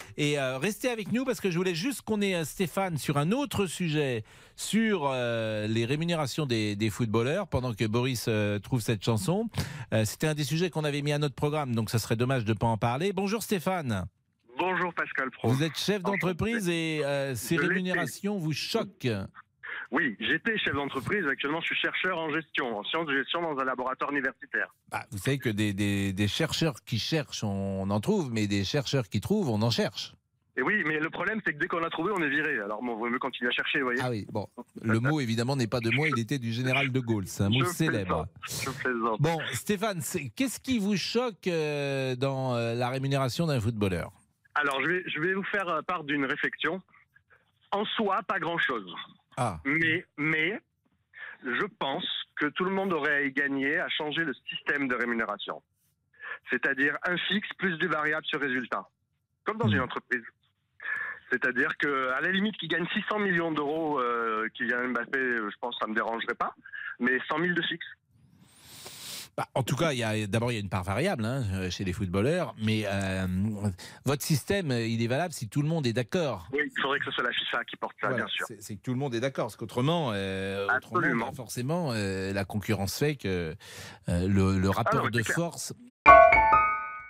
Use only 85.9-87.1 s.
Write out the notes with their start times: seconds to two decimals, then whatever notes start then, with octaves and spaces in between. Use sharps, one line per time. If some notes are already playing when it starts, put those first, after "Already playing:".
86.06 E5 F5 C#6 F#6 C7 D7
86.32 A5 C#7
86.52 D#6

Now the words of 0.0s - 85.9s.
et euh, restez avec nous parce que je voulais juste qu'on ait euh, Stéphane sur un autre sujet, sur euh, les rémunérations des, des footballeurs, pendant que Boris euh, trouve cette chanson. Euh, C'était un des sujets qu'on avait mis à notre programme, donc ça serait dommage de ne pas en parler. Bonjour Stéphane. Bonjour Pascal Pro. Vous êtes chef d'entreprise et euh, ces rémunérations vous choquent. Oui, j'étais chef d'entreprise. Actuellement, je suis chercheur en gestion, en sciences de gestion dans un laboratoire universitaire. Bah, vous savez que des, des- des chercheurs qui cherchent, on en trouve, mais des chercheurs qui trouvent, on en cherche. Et oui, mais le problème, c'est que dès qu'on l'a trouvé, on est viré. Alors, bon, vaut mieux continuer à chercher, vous voyez. Ah oui, bon. Le mot, évidemment, n'est pas de moi, il était du général de Gaulle. C'est un mot Je célèbre. plaisante, Je plaisante. Bon, Stéphane, qu'est-ce qui vous choque euh, dans euh, la rémunération d'un footballeur? Alors, je vais, je vais vous faire euh, part d'une réflexion. En soi, pas grand-chose. Ah. Mais, mais, je pense que tout le monde aurait à y gagner à changer le système de rémunération. C'est-à-dire un fixe plus du variable sur résultat. Comme dans une entreprise. C'est-à-dire que, à la limite, qui gagne 600 millions d'euros, euh, Kylian Mbappé, euh, je pense que ça me dérangerait pas. Mais 100 000 de fixe. Bah, en tout cas, il y a d'abord il y a une part variable hein, euh, chez les footballeurs, mais euh, votre système, euh, il est valable si tout le monde est d'accord. Oui, il faudrait que ce soit la FIFA qui porte ça, Voilà, bien sûr. C'est que tout le monde est d'accord, parce qu'autrement, euh, autrement, bah, forcément, euh, la concurrence fait que le, le rapport Ah non, mais de force.